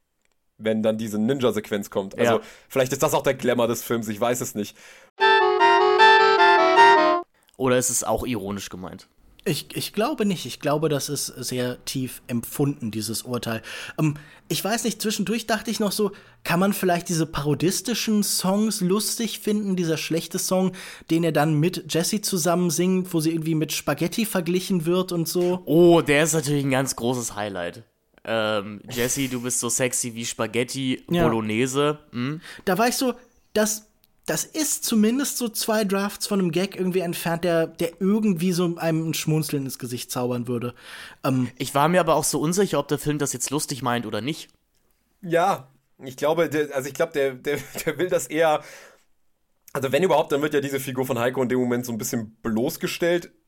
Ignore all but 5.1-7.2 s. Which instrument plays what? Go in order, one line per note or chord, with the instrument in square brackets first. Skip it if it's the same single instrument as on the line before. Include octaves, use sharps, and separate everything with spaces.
[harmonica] G4 A4 [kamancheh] A5
[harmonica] F#4 G#4
[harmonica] F4 G4 [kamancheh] A#5
[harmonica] F#4 G#4
[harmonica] G4 A4 [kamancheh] A5
[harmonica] G4 A4
[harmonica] F4 G4 [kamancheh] A5
[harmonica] E4 F#4
[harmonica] F4 G4 [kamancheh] A#5
[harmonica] D#4 F4